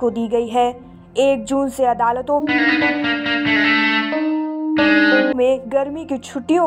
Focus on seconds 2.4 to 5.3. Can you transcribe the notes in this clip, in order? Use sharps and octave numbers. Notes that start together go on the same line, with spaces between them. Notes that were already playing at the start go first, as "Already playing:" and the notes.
Already playing: D4 D#4
B3
A#3
B3
B3 D4
A#3
A#3
A3
G#3
A3
D#4
G#3 D4
C4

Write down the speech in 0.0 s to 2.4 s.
को दी गई है। एक जून से अदालतों